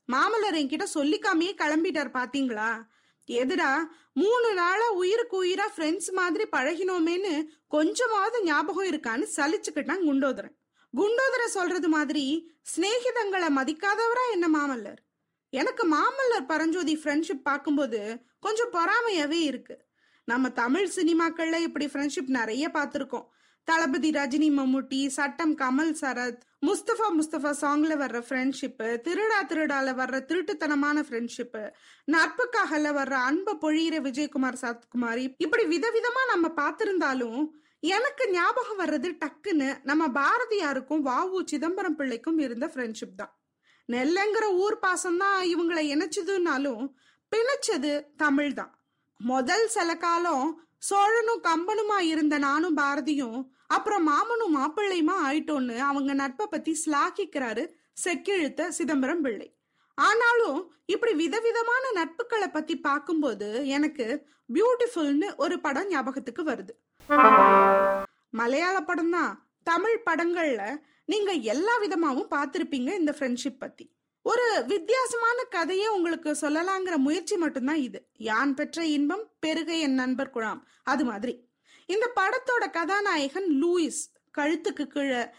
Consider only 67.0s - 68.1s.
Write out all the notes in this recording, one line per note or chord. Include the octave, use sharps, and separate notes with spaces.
D4
C4
A3
C4
G3